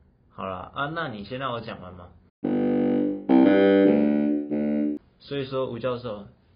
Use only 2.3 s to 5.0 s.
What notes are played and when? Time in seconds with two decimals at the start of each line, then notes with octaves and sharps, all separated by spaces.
2.44 G1
3.29 C2
3.45 G2
3.86 D2
4.50 D2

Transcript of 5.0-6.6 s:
所以说，吴教授，